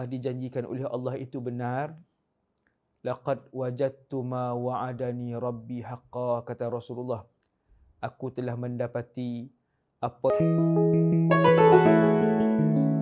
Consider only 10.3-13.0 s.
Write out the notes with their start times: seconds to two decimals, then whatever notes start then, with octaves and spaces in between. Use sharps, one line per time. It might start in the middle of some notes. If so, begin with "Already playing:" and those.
Already playing: G#4 D#5
10.40 E3
10.58 E4
10.76 G#4
10.93 E3
11.12 E3
11.30 E4 C#5
11.44 E3 B4
11.58 A4
11.67 G#4
11.72 F#4
11.85 A3 E4
12.03 G#4
12.21 A3
12.40 A3
12.59 D#3
12.76 C#4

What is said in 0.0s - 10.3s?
dijanjikan oleh Allah itu benar laqad wajadtu ma wa'adani rabbi haqqa kata Rasulullah. Aku telah mendapati apa